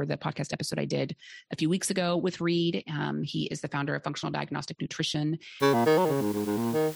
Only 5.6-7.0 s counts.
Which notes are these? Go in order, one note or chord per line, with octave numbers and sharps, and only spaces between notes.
C#3
A#2
D#3
F#3
D#3
C#3
G#2
G#2
G#2
A#2
D#3